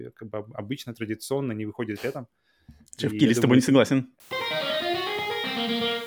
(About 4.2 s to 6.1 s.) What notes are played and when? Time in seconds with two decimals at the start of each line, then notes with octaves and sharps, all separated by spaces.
4.32 C5
4.41 A#4
4.51 D#4
4.60 C#4
4.70 D#4
4.82 F4
4.94 F#4
5.06 G#4
5.19 G#4
5.31 A#4
5.44 C4
5.56 A#3
5.69 A#3
5.81 A#3